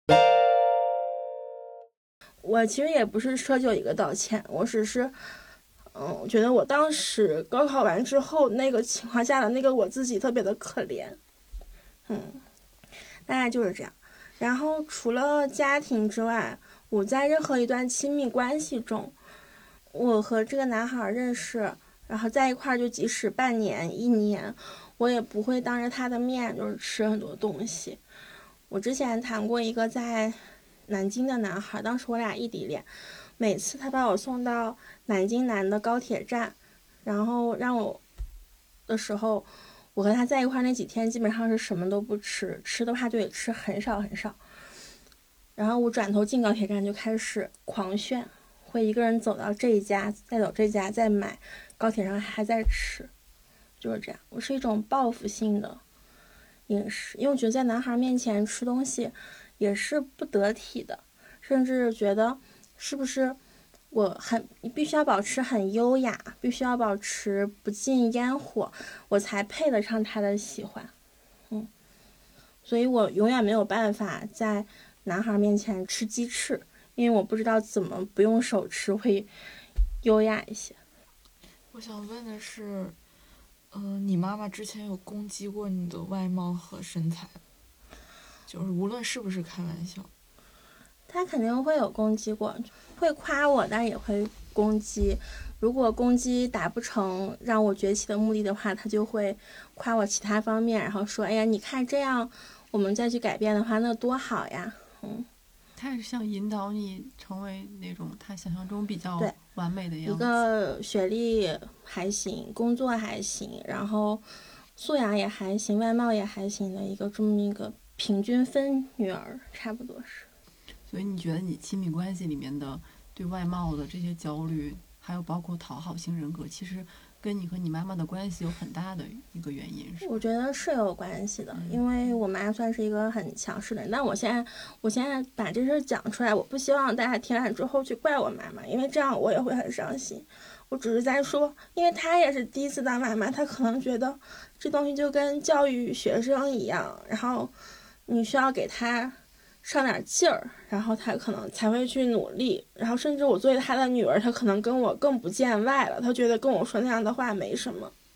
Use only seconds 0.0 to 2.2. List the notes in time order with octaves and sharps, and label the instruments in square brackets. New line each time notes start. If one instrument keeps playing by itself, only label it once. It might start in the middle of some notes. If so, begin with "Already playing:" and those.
[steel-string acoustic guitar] A#4 C5 D5 F5 G#5 A#5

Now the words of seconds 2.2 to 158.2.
我其实也不是奢求一个道歉，我只是，嗯，我觉得我当时高考完之后那个情况下的那个我自己特别的可怜，嗯，大概就是这样。然后除了家庭之外，我在任何一段亲密关系中，我和这个男孩认识，然后在一块就即使半年、一年，我也不会当着他的面就是吃很多东西。我之前谈过一个在南京的男孩，当时我俩异地恋，每次他把我送到南京南的高铁站，然后让我的时候。我和他在一块那几天，基本上是什么都不吃，吃的话就得吃很少很少。然后我转头进高铁站就开始狂炫，会一个人走到这一家，再走这家，再买，高铁上还在吃，就是这样。我是一种报复性的饮食，因为我觉得在男孩面前吃东西也是不得体的，甚至觉得是不是。我很，你必须要保持很优雅，必须要保持不进烟火，我才配得上他的喜欢，嗯，所以我永远没有办法在男孩面前吃鸡翅，因为我不知道怎么不用手吃会优雅一些。我想问的是，嗯，你妈妈之前有攻击过你的外貌和身材，就是无论是不是开玩笑。她肯定会有攻击过，会夸我，但也会攻击。如果攻击达不成让我崛起的目的的话，她就会夸我其他方面，然后说：“哎呀，你看这样，我们再去改变的话，那多好呀。”嗯，他也是想引导你成为那种他想象中比较完美的样子。一个学历还行，工作还行，然后素养也还行，外貌也还行的一个这么一个平均分女儿，差不多是。所以你觉得你亲密关系里面的对外貌的这些焦虑，还有包括讨好型人格，其实跟你和你妈妈的关系有很大的一个原因。是我觉得是有关系的，因为我妈算是一个很强势的人。但我现在，我现在把这事讲出来，我不希望大家听完之后去怪我妈妈，因为这样我也会很伤心。我只是在说，因为她也是第一次当妈妈，她可能觉得这东西就跟教育学生一样，然后你需要给她。上点劲儿，然后他可能才会去努力。然后甚至我作为他的女儿，他可能跟我更不见外了。他觉得跟我说那样的话没什么。